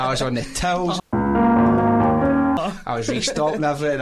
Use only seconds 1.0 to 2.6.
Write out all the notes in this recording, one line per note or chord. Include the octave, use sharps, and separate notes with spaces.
C#2
A#3
G#1
A#3
D#2
C#4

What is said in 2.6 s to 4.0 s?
Uh-huh. I was restocking everything.